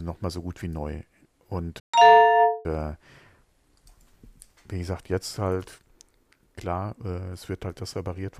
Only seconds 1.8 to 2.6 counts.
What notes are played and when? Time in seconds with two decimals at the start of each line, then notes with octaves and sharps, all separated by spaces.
1.94 A#5
1.97 F5
2.01 A4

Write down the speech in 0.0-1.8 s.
nochmal so gut wie neu. Und